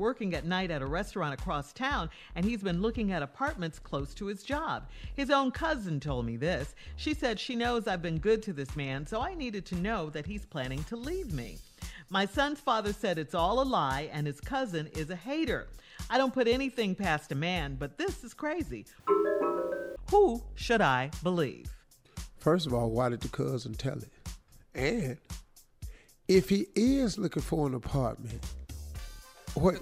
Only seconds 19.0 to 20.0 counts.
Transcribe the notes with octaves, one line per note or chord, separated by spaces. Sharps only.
E4 G4 G#4 C6 E6
D5 D#5
D4 F4 A#4 C#6
C5
C#5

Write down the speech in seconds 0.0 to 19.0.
working at night at a restaurant across town and he's been looking at apartments close to his job. His own cousin told me this. She said she knows I've been good to this man, so I needed to know that he's planning to leave me. My son's father said it's all a lie and his cousin is a hater. I don't put anything past a man, but this is crazy.